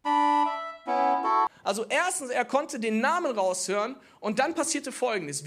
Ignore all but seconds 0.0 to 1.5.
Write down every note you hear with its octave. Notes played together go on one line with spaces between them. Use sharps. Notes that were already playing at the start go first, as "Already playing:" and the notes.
D4 B5
E5
B3 C#4 E4
E4 F#4 A4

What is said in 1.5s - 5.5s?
Also erstens, er konnte den Namen raushören und dann passierte Folgendes.